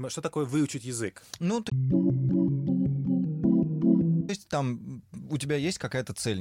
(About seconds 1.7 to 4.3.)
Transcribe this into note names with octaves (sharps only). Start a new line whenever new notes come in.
C3
F#3 C#4 E4
C3
F#3 C#4 E4
C#3
F#3 C4
C#3
F#3 C4
D#3
F#3 A3 C4 E4
D#3
F#3 A3 C4 E4
E3